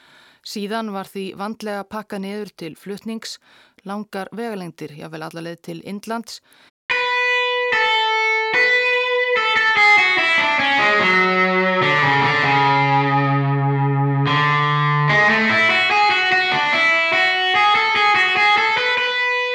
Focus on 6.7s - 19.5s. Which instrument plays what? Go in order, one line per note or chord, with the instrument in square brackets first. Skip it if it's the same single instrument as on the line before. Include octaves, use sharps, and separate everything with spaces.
[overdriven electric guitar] B4
A4
B4
A4
A4
G#4
F#4
E4
D4
C#4
G#3
F#3
D3
C#3
D3
C#3
D3
G#3
A3
E4
F#4
G#4
F#4
F#4
D4
E4
F#4
G#4
A4
G#4
F#4
G#4
A4
B4
B4